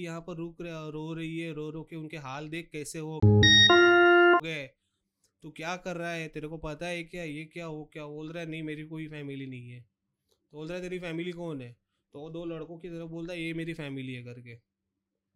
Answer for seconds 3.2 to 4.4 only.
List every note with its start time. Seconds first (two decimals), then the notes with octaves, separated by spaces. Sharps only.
3.23 G#2
3.43 A#6
3.70 F4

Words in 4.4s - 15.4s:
गए? तू क्या कर रहा है? तेरे को पता है क्या? ये क्या? वो क्या? बोल रहा है, नहीं, मेरी कोई फैमिली नहीं है। तो बोल रहा है, तेरी फैमिली कौन है? तो दो लड़कों की तरफ़ बोलता है, ये मेरी फैमिली है, करके।